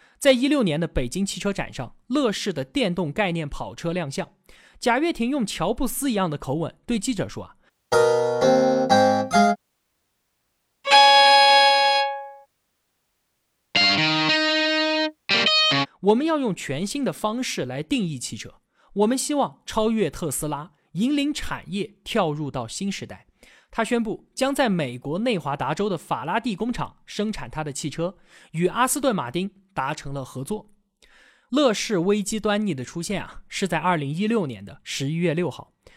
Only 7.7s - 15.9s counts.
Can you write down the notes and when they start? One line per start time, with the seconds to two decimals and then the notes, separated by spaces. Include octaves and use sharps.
7.92 B2 A#4 A#5 D#6
8.41 D#2 C4
8.90 G#2 C4 G5
9.31 G#3 F5 D#6
10.86 C#5 G#5
13.76 G2 F5
13.98 D#3
14.29 D#4
15.31 G3 A#3
15.47 D#5
15.71 C#3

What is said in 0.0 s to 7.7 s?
在一六年的北京汽车展上，乐视的电动概念跑车亮相。贾跃亭用乔布斯一样的口吻对记者说：“啊，